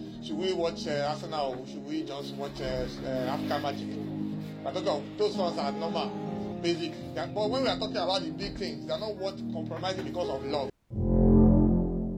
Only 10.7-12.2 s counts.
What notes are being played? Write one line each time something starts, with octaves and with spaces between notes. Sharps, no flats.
F1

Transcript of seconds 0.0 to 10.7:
should we watch uh, Arsenal or should we just watch uh, uh, African Magic? Of those ones are normal, basic. Are- But when we are talking about the big things, they are not worth compromising because of love.